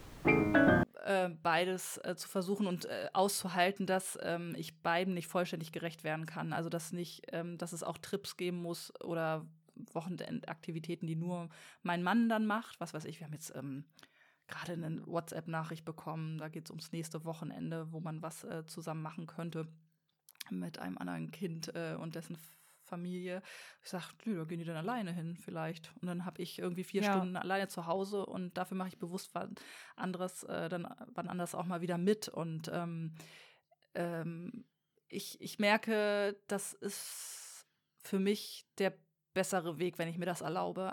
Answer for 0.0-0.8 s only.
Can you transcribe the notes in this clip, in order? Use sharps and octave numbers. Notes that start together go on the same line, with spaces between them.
E2 C#3 A3 G#4 C7 D7
G#2
D#3 C#4 D4 E5 F#6 G#6
A1 F#2 B2 F4 G6